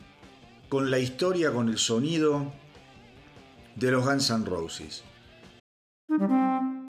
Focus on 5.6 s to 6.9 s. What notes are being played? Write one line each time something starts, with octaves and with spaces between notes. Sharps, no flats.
D#4
G3
C4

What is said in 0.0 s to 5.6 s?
con la historia, con el sonido de los Guns N' Roses.